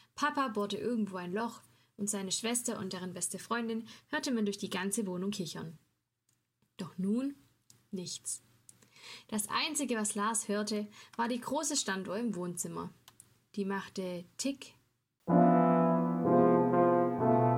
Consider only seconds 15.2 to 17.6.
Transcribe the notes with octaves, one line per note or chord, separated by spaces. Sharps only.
E3 F3 B3 D4 F4
C3 F3 G#3 B3 E4
F3
B2 A3 B3 F4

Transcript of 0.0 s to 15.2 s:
Papa bohrte irgendwo ein Loch und seine Schwester und deren beste Freundin hörte man durch die ganze Wohnung kichern. Doch nun nichts. Das Einzige, was Lars hörte, war die große Standuhr im Wohnzimmer. Die machte Tick,